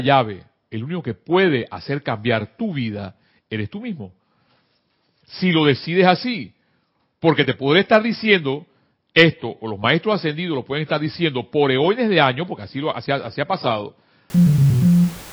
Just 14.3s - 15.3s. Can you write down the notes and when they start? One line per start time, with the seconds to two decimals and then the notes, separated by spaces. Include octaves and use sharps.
14.34 F3
14.46 D3
14.58 C#3
14.70 B2
14.82 F3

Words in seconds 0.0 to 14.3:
llave, el único que puede hacer cambiar tu vida, eres tú mismo. Si lo decides así, porque te podré estar diciendo esto, o los maestros ascendidos lo pueden estar diciendo por eones de años, porque así, lo, así ha pasado,